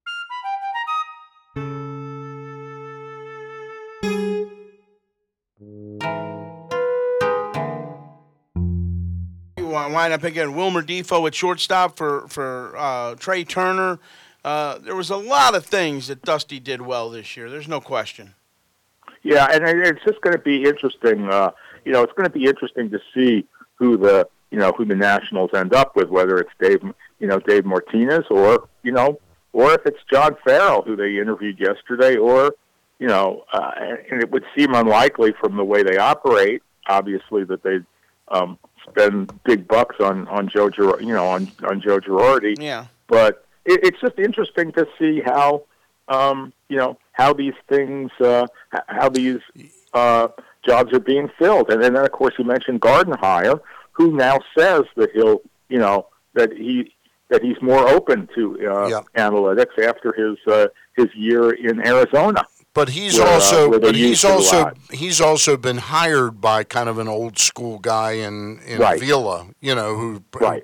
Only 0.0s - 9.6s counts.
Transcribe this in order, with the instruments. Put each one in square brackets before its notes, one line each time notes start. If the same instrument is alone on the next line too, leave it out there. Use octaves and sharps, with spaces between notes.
[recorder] F6
B5
G5
G5
A#5
D#6
[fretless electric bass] C#3 [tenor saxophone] A4
[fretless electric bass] G3 [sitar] G#4
[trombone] G#2
[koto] E3 A#4
[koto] F4 [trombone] B4
[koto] G#3 D#4 G4
[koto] D3 E3 [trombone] A#3
[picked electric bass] F2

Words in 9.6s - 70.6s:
You wind up again Wilmer Difo at shortstop for for uh, Trea Turner. Uh, there was a lot of things that Dusty did well this year. There's no question. Yeah, and it- it's just going to be interesting. Uh, you know, it's going to be interesting to see who the you know who the Nationals end up with, whether it's Dave you know Dave Martinez or you know or if it's John Farrell who they interviewed yesterday, or you know, uh, and it would seem unlikely from the way they operate, obviously that they um, spend big bucks on on Joe Gir- you know on on Joe Girardi Yeah. but it, it's just interesting to see how um, you know, how these things, uh, how these uh, jobs are being filled. And then, of course, you mentioned Gardenhire, who now says that he'll, you know, that he that he's more open to uh, Yeah. analytics after his uh, his year in Arizona. But he's where, uh, also, they but he's used it a also, he's also been hired by kind of an old school guy in in Right. Vila, you know, who, who Right.